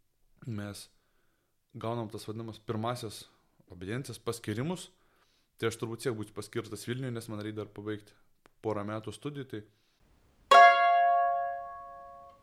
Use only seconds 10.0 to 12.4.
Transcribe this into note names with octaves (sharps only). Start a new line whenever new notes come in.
C#5 F5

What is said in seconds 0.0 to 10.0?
mes gaunam tas vadinamas pirmasis obediencijos paskirimus, tai aš turbūt siek būsiu paskirtas Vilniuje, nes man reikia dar pabaigti porą metų studijų, tai,